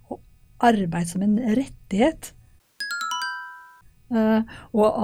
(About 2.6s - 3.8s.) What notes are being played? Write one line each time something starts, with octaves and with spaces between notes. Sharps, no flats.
G#6
F6
E6
B5
G6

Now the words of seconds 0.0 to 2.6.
arbeid som en rettighet,